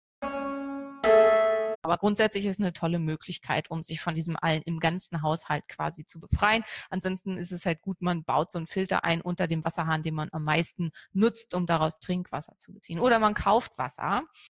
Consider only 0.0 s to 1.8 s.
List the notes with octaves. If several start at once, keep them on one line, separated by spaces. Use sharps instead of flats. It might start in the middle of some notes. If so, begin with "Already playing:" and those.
C#4
A3 G#4 A4 E5